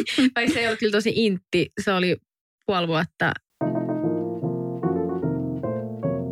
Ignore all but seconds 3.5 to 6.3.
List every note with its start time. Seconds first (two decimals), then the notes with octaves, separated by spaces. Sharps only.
3.61 C3 F3 A3 D#4
3.75 D#4
3.89 D#4
4.01 A2 F3 A#3
4.42 C3 F3 A#3
4.82 F#2 F3 A#3 F#4
4.96 A4
5.09 F#4
5.22 F2 C3 D#3 A#3 A#4
5.63 A#2 A3 C5
6.03 F2 C3 F#3 A#3 C#5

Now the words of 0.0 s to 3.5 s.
Vai se ei ollut kyllä tosi intti. Se oli puoli vuotta